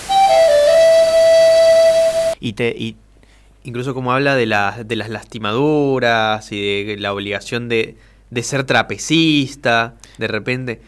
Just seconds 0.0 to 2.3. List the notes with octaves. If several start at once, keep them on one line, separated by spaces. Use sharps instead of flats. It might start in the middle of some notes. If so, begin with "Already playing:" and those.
G5
E5
D5
E5
E5